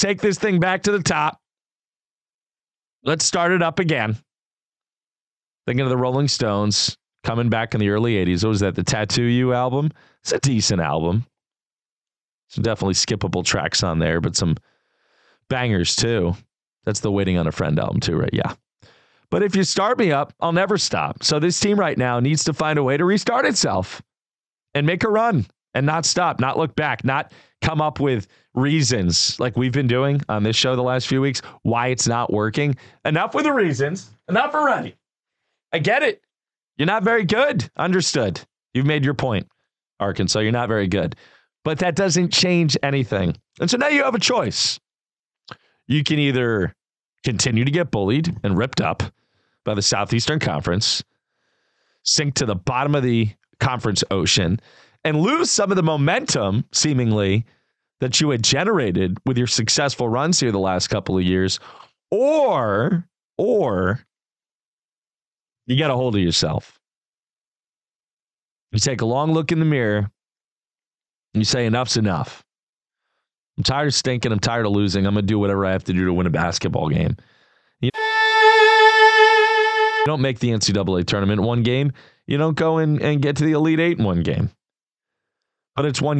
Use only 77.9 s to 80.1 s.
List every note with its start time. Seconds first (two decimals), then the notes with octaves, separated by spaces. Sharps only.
78.01 A4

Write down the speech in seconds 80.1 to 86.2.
don't make the NCAA tournament one game. You don't go in and get to the Elite Eight in one game. But it's one